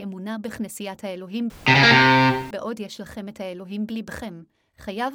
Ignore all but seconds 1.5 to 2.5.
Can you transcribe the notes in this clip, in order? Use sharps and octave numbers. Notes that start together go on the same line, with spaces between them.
C3
C#3
A#3
C3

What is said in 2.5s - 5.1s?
בעוד יש לכם את האלוהים בליבכם, חייב